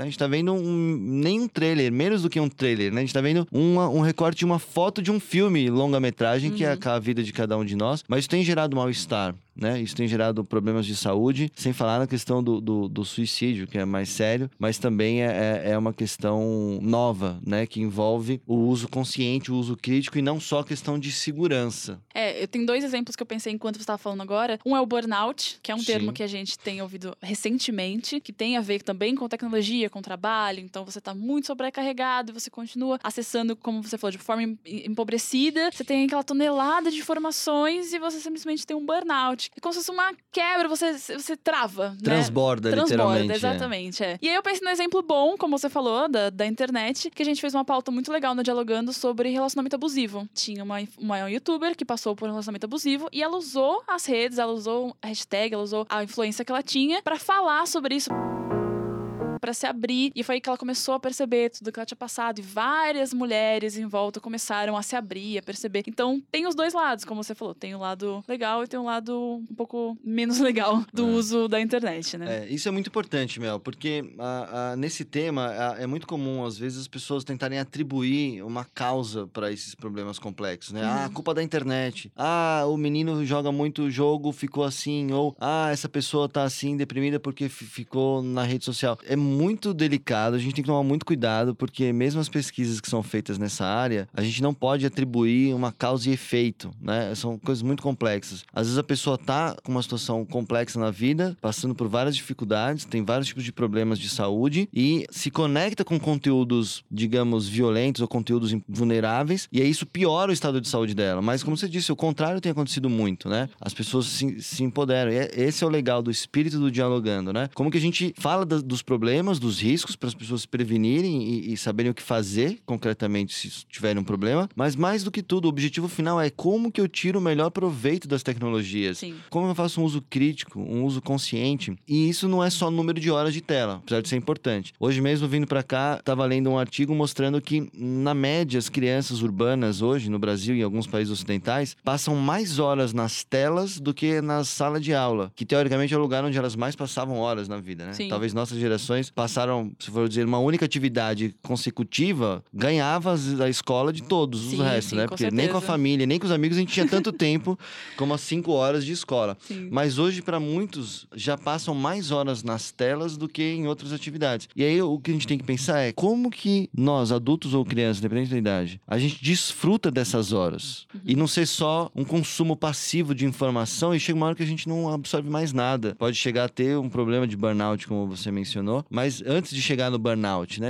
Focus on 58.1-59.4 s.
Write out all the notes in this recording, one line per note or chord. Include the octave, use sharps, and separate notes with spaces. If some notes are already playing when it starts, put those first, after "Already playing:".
Already playing: B2 F#3 A#3 E4
A#1 A#2 G#3
D#3 A#3